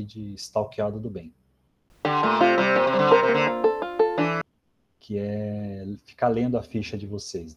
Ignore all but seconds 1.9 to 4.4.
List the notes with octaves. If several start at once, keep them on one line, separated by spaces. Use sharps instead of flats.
D3 G4
A#2 A3
C3 F4
C3 G3
A#2 G4
C3
G3
D3
C3 A#4
C3
A#3
D3
F4
A4
F4
A4
E3 D4